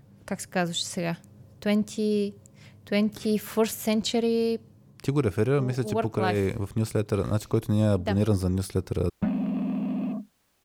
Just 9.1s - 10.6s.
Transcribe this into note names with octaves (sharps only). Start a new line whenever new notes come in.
F#3 G#3 B3 C4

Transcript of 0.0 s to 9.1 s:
как се казваше сега? 20, 21st Century Ти го реферира, мисля, че покрай в нюслетъра, значи който не е абониран за нюслетъра